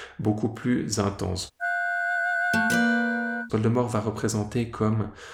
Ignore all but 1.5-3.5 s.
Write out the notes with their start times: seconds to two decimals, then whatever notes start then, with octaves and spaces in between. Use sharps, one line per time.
1.61 F5 F#6 G6
2.53 A3
2.70 A#3 B4 D5